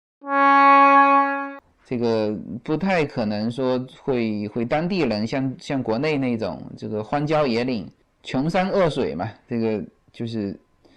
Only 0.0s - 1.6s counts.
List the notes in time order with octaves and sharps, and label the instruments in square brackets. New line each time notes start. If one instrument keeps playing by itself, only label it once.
[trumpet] C#4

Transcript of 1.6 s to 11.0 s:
这个不太可能说会会当地人像像国内那种这个荒郊野岭。穷山恶水嘛，这个就是